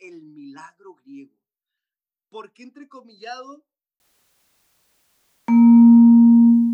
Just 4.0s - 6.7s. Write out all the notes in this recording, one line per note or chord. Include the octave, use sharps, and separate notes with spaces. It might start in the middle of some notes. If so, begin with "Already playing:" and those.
A#3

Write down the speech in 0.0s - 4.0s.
El milagro griego. ¿Por qué entrecomillado?